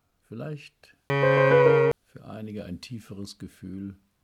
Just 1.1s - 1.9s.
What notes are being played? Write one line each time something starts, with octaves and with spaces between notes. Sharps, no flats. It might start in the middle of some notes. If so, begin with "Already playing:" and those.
Already playing: C#3
C5
C5
B4
A#4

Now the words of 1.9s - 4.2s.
für einige ein tieferes Gefühl